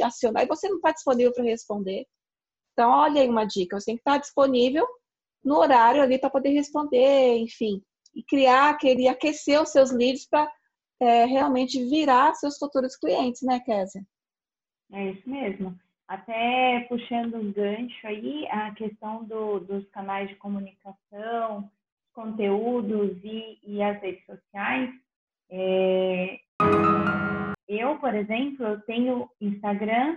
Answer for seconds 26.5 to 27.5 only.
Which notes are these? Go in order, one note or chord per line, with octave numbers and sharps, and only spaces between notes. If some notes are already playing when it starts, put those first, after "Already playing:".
G2 E3 G#3 D#6
D#6
E6
F6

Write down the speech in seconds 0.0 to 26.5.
acionar e você não está disponível para responder. Então, olha aí uma dica, você tem que estar disponível no horário ali para poder responder, enfim, e criar aquele, aquecer os seus leads para é, realmente virar seus futuros clientes, né, Kézia? É isso mesmo. Até puxando um gancho aí, a questão do, dos canais de comunicação, conteúdos e, e as redes sociais. É,